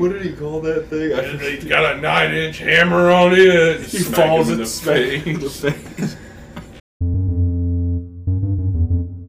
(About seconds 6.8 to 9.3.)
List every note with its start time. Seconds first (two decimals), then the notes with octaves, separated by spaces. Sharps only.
7.01 F2
7.14 F#2
7.28 F2
8.27 F#2
8.42 G2
8.58 F#2
8.74 E2
8.90 F2